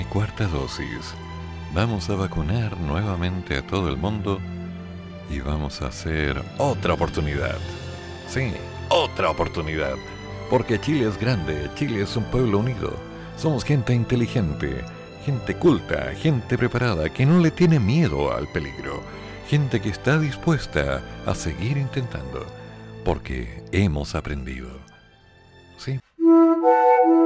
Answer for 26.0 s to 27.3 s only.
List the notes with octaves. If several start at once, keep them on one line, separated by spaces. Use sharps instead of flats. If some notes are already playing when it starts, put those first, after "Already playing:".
E4
B4 F#5 A5
E4